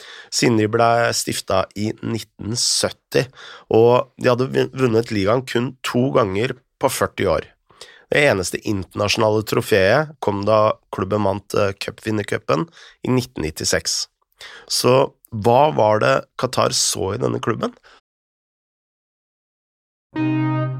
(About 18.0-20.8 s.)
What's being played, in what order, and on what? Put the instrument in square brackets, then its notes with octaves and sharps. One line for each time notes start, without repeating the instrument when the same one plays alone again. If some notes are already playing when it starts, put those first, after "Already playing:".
[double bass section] C3 [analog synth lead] D#4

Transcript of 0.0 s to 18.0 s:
Siden de ble stifta i 1970, og de hadde vunnet ligaen kun to ganger på 40 år. Det eneste internasjonale trofeet kom da klubben vant eh, cupvinnercupen i 1996. Så hva var det Qatar så i denne klubben?